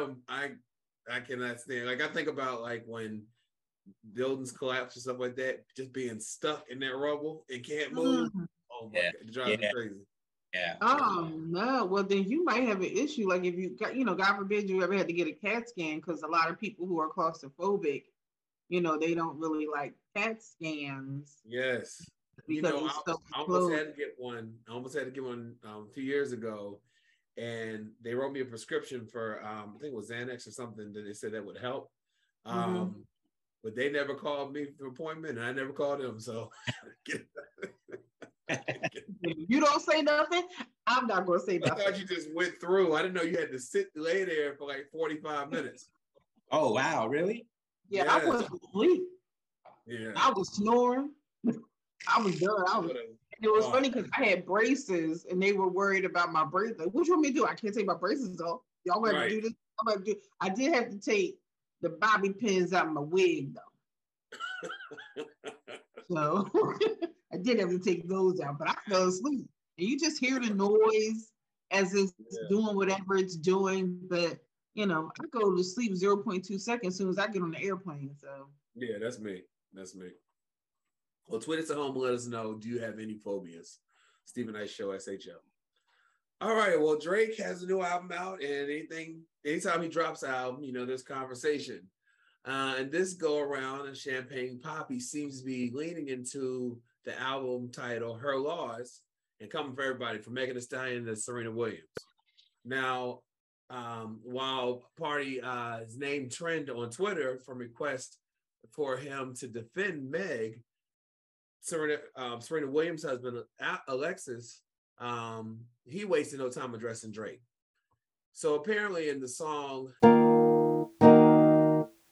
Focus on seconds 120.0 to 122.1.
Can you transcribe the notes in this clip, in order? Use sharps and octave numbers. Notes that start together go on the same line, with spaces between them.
D#3 A#3 F4 A#4
D#3 A#3 D#4 F#4 A#4